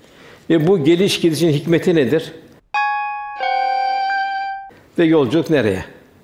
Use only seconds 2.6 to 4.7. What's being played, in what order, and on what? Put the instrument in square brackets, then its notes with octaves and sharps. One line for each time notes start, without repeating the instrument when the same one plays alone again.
[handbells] G#5 C#6 G#6
[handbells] C5 F#5 [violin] G5
[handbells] G6